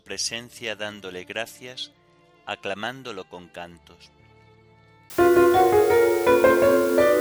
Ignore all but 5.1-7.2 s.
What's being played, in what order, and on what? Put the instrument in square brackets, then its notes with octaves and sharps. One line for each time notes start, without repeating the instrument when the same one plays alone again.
[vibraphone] C#4 F#4 B4 [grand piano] F4
[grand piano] F4
[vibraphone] F4 A#4 C#5 [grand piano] F#4
[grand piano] G#4
[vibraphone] F4 A4 C#5 [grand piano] A#4
[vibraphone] A#3 C#4 F4 A4 [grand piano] B4
[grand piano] C5
[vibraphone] C4 F4 A4 [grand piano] C#5
[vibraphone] D#4 F#4 B4 [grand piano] D5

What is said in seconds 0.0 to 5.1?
presencia dándole gracias, aclamándolo con cantos.